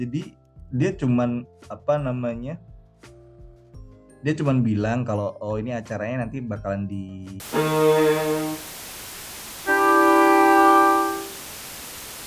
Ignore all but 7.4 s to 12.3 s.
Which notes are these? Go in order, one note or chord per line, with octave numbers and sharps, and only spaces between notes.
D#3
D4 E4 G4